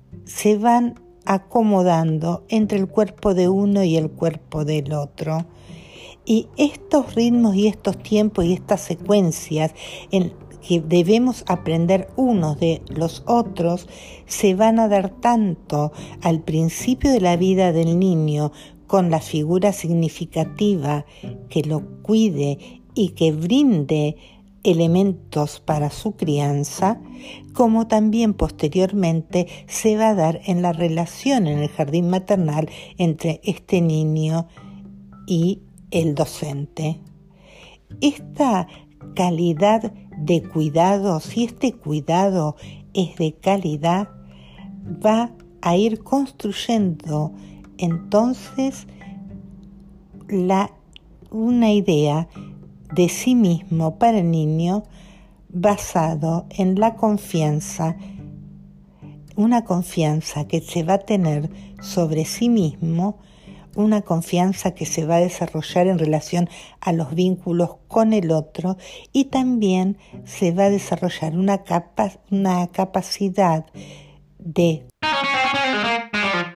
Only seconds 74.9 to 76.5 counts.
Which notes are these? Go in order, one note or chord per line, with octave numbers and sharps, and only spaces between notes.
D#4
C#4
C#4
C4
C#4
C#4
C4
G#3
A#3
G#3
G3
F3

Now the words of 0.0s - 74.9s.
se van acomodando entre el cuerpo de uno y el cuerpo del otro. Y estos ritmos y estos tiempos y estas secuencias en que debemos aprender unos de los otros se van a dar tanto al principio de la vida del niño con la figura significativa que lo cuide y que brinde elementos para su crianza, como también posteriormente se va a dar en la relación en el jardín maternal entre este niño y el docente. Esta calidad de cuidado, si este cuidado es de calidad, va a ir construyendo entonces la, una idea de sí mismo para el niño basado en la confianza, una confianza que se va a tener sobre sí mismo, una confianza que se va a desarrollar en relación a los vínculos con el otro y también se va a desarrollar una, una capacidad de